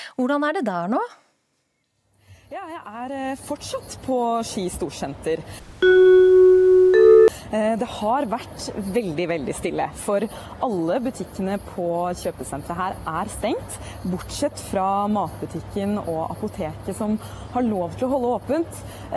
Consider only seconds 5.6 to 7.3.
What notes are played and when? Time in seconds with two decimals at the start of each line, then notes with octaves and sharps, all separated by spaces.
5.82 F#4
6.94 A4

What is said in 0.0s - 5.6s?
Hvordan er det der nå? Ja, jeg er eh, fortsatt på Ski storsenter.